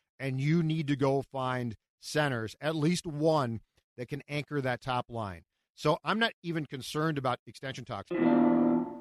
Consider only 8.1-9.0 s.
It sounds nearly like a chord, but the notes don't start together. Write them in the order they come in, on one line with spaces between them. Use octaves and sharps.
F3 E3 B2 A#3 D4